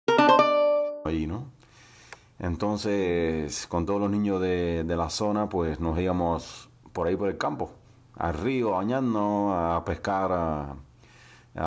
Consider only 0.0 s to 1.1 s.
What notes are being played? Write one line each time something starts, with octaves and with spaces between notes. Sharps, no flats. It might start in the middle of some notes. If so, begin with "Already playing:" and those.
A#4
D4
C5
D5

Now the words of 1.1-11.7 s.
ahí, ¿no? Entonces, con todos los niños de, la zona, pues nos íbamos por ahí por el campo, al río a a pescar a,